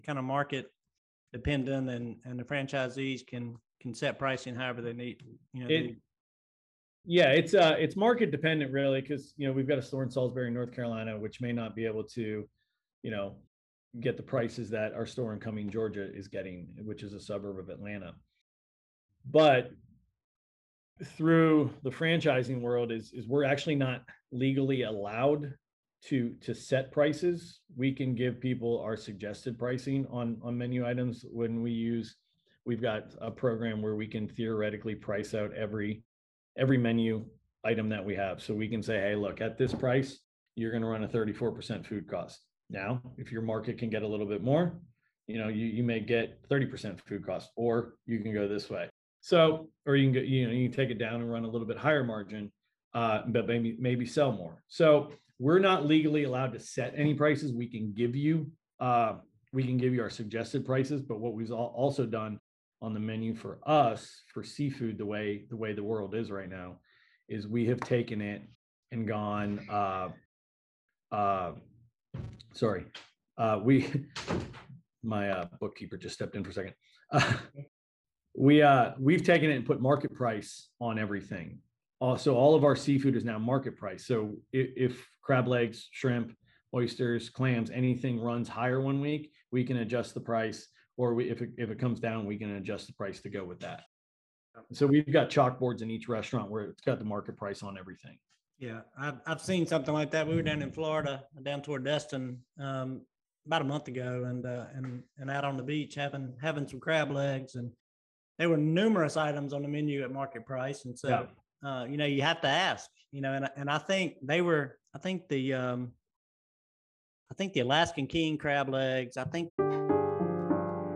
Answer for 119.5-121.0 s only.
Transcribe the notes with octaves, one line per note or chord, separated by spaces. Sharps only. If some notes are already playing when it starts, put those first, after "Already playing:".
D3 G4
G2 G#4
F3
G2